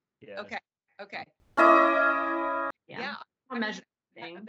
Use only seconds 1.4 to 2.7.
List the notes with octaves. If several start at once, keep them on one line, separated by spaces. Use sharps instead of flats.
C#4 E4 D#5 D6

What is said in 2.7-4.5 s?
Yeah. Yeah. I'll I measure mean, I have everything.